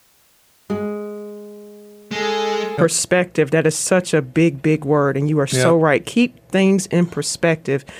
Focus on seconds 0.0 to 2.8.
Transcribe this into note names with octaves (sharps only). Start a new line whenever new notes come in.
G#3
G#3 G#4 A4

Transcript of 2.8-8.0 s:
Perspective. That is such a big, big word, and you are yep. so right. Keep things in perspective.